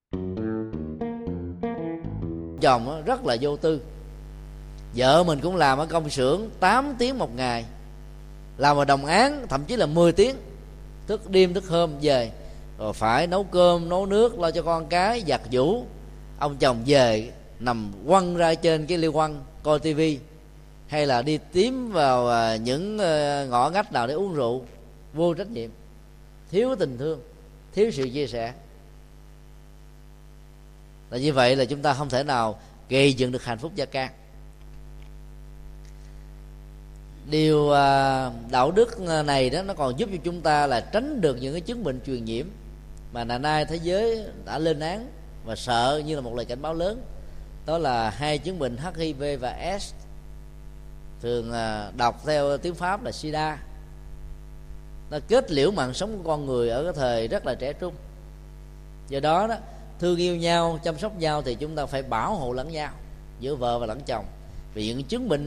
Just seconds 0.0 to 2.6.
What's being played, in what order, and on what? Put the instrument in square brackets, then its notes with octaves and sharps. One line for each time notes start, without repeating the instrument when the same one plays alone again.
[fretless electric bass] F#2
A2
D#2
A#3
F2
A#3
E3
G#1
E2